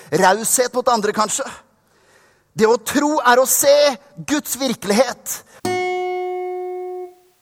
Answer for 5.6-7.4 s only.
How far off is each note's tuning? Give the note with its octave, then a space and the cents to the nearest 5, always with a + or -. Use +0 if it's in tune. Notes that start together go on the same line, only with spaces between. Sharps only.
F#4 -30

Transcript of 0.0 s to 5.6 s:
raushet mot andre, kanskje. Det å tro er å se Guds virkelighet